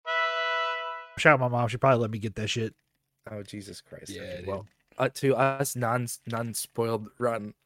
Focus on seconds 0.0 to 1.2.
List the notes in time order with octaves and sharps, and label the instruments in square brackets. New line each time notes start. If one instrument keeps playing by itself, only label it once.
[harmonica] B4 E5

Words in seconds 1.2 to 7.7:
Shout out my mom. She probably let me get that shit. Oh Jesus Christ. Yeah, Okay, well uh, to us non non spoiled run.